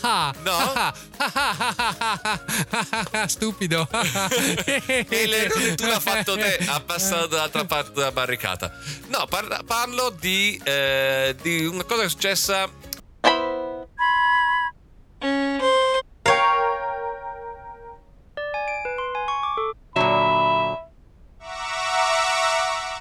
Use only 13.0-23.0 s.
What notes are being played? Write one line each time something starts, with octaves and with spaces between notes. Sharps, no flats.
B3 E4 C5 G#5 B5
B5 C6 G#6
C#4
C5
A#4 C#5 F5 G5
D5
G#5
D7
B4
C6
G#5
C#6
D6
A4
A#2 D3 F#3 E5 B5
E5 F#5 A#5 C#6 D6 E6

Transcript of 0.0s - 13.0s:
No? stupido. e l'errore tu l'ha fatto te, ha passato dall'altra parte della barricata. No, parla- parlo di, eh, di una cosa che è successa